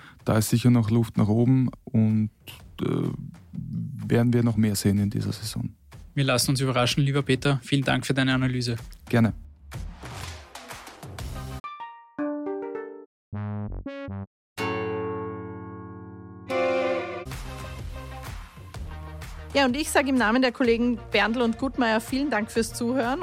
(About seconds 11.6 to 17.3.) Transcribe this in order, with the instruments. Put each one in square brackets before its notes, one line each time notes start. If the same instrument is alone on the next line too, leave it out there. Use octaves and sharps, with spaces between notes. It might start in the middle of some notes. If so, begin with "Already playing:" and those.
[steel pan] D6
A#5
D4
G4
A#4
A4
[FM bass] G#2
F#1
C#4
G2
[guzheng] F#2 A2 A4
[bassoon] C4 [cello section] F4 C5 D5 [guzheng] F#4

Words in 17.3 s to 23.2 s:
Ja, und ich sage im Namen der Kollegen Berndl und Gutmeier vielen Dank fürs Zuhören